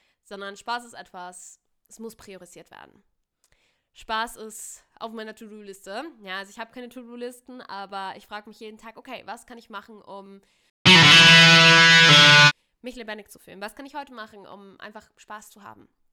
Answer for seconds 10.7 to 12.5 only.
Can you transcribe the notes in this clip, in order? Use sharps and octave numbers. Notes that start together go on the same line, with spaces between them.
F#3
E3
D3
E3
D3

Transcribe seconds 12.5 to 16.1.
mich lebendig zu fühlen? Was kann ich heute machen, um einfach Spaß zu haben?